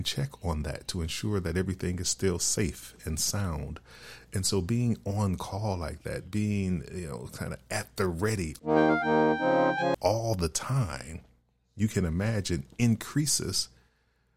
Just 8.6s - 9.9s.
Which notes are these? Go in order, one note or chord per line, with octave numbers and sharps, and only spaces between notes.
D#2 D#3 A#3 D#4
G5
F5
D#2 D#3 A#3 D#4 G5
C#3 F3 C4 D#4
C#3 F3 G#5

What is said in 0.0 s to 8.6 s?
check on that to ensure that everything is still safe and sound. And so being on call like that, being, you know, kind of at the ready